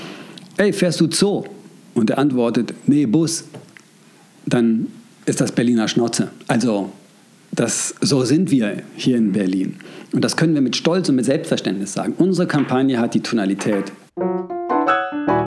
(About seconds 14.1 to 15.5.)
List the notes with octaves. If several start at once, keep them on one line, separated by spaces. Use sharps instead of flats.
F3 F#3
F4
D4 E4 B4 F#5 A5 C6
C#5 F#5 D#6 E6 F#6 G#6
D4
D#1 E4 F#4 D5 G#5 B5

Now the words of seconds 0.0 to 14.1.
ey, fährst du Zoo? Und er antwortet, nee, Bus, dann ist das Berliner Schnauze. Also, das, so sind wir hier in Berlin. Und das können wir mit Stolz und mit Selbstverständnis sagen. Unsere Kampagne hat die Tonalität